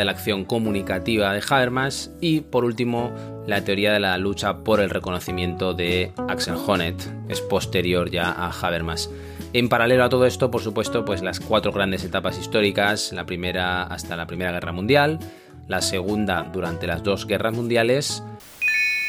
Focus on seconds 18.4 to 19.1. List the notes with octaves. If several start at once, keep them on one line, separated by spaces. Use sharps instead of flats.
D#7
A6
C#7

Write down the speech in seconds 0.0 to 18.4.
de la acción comunicativa de Habermas y, por último, la teoría de la lucha por el reconocimiento de Axel Honneth, es posterior ya a Habermas. En paralelo a todo esto, por supuesto, pues las cuatro grandes etapas históricas, la primera hasta la Primera Guerra Mundial, la segunda durante las dos guerras mundiales,